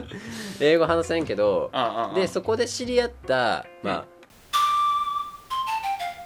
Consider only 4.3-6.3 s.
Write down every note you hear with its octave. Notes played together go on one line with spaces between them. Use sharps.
D6
C6
A5
G5
F5